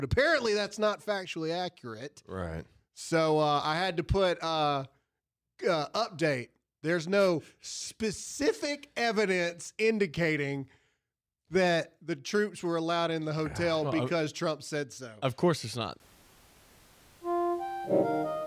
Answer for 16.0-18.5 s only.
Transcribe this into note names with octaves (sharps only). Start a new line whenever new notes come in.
F4
G5
A2 C3 D#3 F#3 G3
D#3 A#4 F5
D#5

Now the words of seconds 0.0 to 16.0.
But apparently that's not factually accurate. Right. So uh, I had to put uh, uh, update. There's no specific evidence indicating that the troops were allowed in the hotel Well, because Trump said so. Of course, it's not.